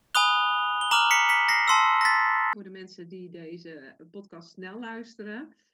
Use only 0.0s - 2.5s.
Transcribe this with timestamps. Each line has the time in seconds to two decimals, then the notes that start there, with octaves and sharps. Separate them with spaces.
0.15 G#5 B5 D#6 F#6 F7 G7
0.81 G7
0.91 A#5 D6 F6 E7 F#7
1.11 B6 C#7
1.29 B6 C#7
1.49 A#6 C7
1.68 A5 C6 E6
2.01 A#6
2.05 A6 B6